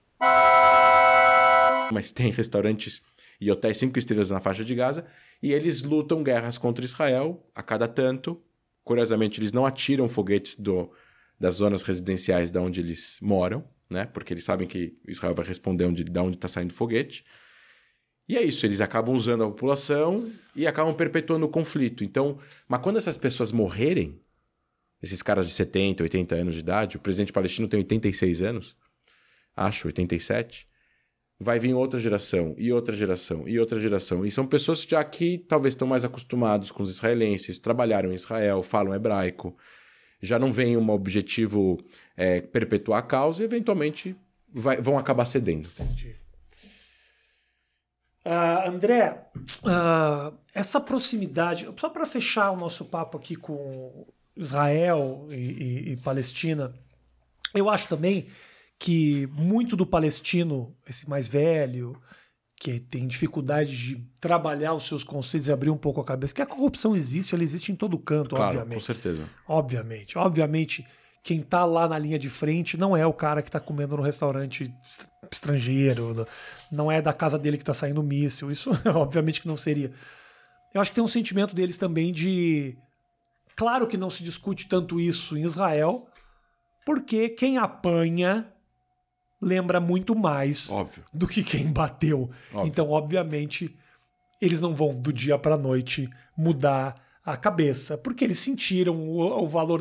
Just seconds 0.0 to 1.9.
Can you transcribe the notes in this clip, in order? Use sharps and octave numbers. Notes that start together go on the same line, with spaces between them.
C4 E5 F#5 B5